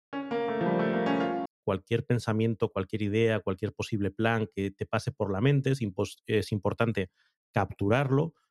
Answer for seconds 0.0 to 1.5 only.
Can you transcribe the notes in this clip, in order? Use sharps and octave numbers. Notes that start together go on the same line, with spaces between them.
C#4
A#3
A3
F3
G3
A3
A#3
C#4
F4